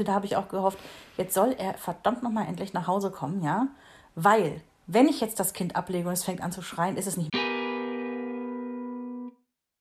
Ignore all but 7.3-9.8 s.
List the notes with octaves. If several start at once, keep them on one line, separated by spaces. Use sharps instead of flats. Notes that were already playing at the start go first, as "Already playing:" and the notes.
B3 G4 A#4 B4 G#5